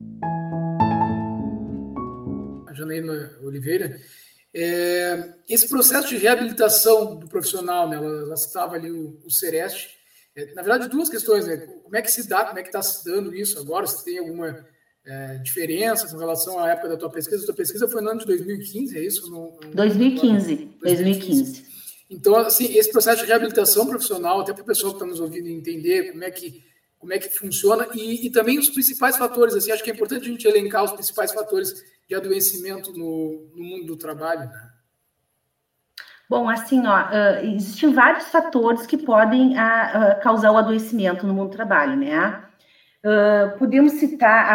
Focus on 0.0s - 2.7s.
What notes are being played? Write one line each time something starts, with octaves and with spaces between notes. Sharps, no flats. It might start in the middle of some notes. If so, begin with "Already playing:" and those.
Already playing: A1
E3 G#5
E3
A2 A5
G#5
A5
A2
C#2
C#2
B2 C#6
C#2